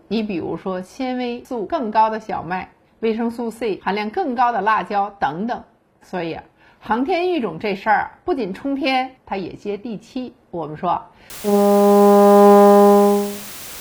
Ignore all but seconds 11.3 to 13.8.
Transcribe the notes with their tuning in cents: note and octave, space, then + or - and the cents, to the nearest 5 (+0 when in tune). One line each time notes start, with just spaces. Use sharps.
G#3 -40